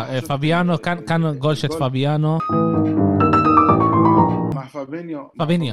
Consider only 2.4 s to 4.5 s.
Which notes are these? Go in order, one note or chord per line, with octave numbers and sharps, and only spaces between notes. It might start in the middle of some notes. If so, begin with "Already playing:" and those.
Already playing: D#6
A2 E3
G#1
G2 D3
D#2 E6
E6
D#3 D#6
D6
A1 D6
C#6
A2 E3 C6
B5
A#1 A#5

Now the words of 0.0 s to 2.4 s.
آه فابيانو كان كان جول شت فابيانو.